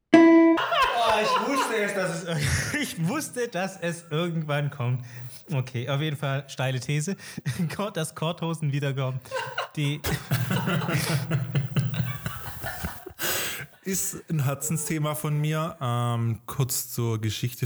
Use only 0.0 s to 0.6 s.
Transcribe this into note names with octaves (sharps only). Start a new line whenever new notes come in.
E4